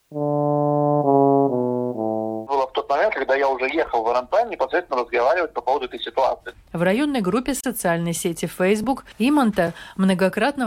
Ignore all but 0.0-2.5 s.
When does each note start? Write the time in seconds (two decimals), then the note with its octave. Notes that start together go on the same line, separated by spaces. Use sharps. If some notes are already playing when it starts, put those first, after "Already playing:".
0.14 D3
1.04 C#3
1.49 B2
1.95 A2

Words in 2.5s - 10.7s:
было в тот момент, когда я уже ехал в РНП непосредственно разговаривать по поводу этой ситуации. В районной группе социальной сети Facebook Имонта многократно